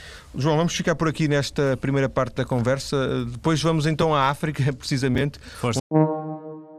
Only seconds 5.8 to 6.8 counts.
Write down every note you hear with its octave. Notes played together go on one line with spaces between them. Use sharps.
D#3